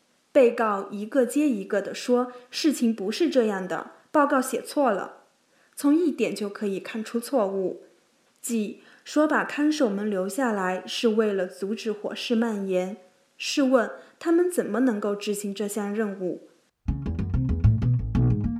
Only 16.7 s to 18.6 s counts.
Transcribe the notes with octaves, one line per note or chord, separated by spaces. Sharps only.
C#3
E2
F#2
C3
E2
A2
B2
A1
B1
G#2
A#3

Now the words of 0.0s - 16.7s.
被告一个接一个地说：“事情不是这样的，报告写错了。从一点就可以看出错误，即说把看守们留下来是为了阻止火势蔓延。试问他们怎么能够执行这项任务？